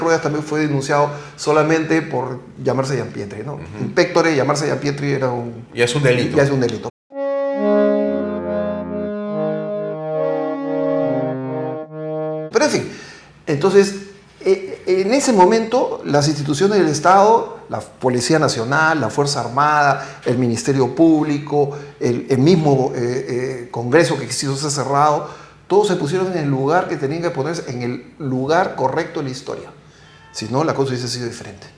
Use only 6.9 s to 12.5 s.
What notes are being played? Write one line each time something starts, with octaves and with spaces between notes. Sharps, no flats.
C#4
G#3
F2
G#3
G#3
D#3
D#3
C#4
D#3
C3
D#3
D#3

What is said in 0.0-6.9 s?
ruedas, también fue denunciado solamente por llamarse Pietri, ¿no? Inspectore, llamarse Pietri era un... Ya es un delito. Ya es un delito.